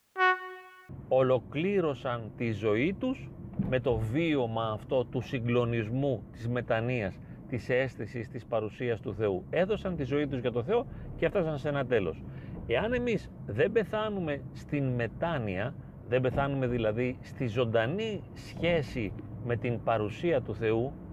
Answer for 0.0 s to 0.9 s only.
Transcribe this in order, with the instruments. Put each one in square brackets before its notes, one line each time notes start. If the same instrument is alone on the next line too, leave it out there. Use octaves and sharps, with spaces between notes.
[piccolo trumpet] F#4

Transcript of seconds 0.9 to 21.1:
ολοκλήρωσαν τη ζωή τους με το βίωμα αυτό του συγκλονισμού, της μετανοίας, της αίσθησης της παρουσίας του Θεού. Έδωσαν τη ζωή τους για το Θεό και έφτασαν σε ένα τέλος. Εάν εμείς δεν πεθάνουμε στην μετάνοια, δεν πεθάνουμε δηλαδή στη ζωντανή σχέση με την παρουσία του Θεού